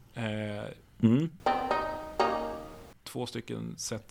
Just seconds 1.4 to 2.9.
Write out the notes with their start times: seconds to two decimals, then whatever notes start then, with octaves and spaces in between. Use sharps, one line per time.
1.46 B3 C4
1.71 D#4
2.20 A#3 C#4 D#4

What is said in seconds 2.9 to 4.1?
Två stycken set